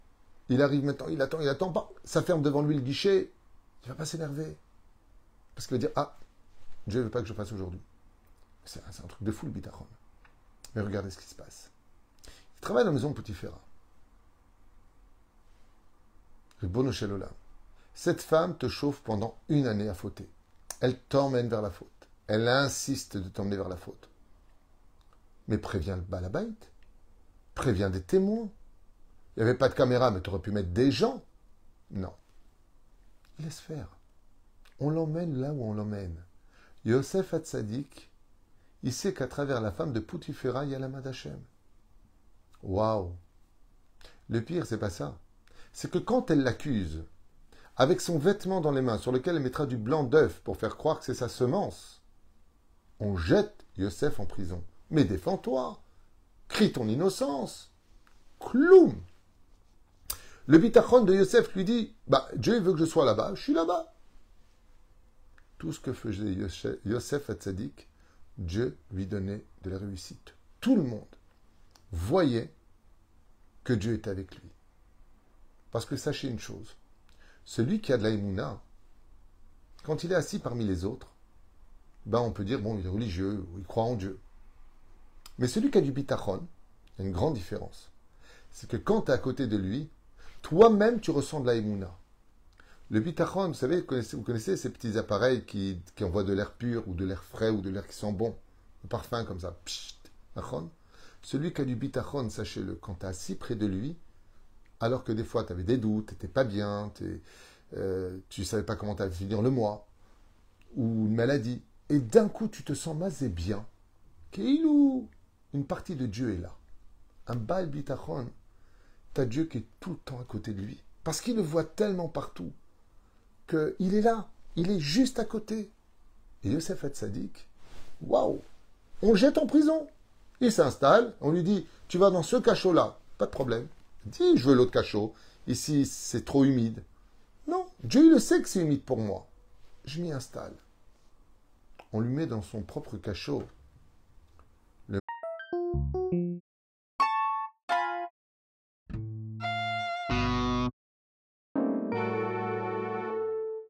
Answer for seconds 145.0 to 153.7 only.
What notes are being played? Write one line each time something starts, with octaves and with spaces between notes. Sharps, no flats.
A#5
E5
G6
F4
C#2
F#4
F3
A5 C#6
F4 G#5 B5
A2 A3
F5
G1 B2
G3 A3 A#3 C4 C#4 D#4
A2 F#4 A4 A#4 D7
A4